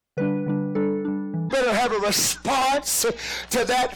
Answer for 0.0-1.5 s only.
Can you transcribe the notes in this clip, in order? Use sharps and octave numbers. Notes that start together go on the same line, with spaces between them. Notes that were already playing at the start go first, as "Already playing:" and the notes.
D3 G3 D4 B4
D3 G3 D4
G3 D4 A4
G3 D4
E3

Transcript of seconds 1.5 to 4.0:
better have a response to that